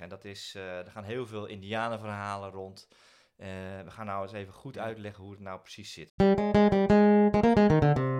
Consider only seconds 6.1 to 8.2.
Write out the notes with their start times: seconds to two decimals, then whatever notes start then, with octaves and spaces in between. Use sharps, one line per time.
6.20 G3
6.38 G#3
6.55 G#3
6.72 G3
6.90 G#3
7.34 G#3
7.44 A#3
7.57 G#3
7.70 D#3
7.82 D3
7.96 C3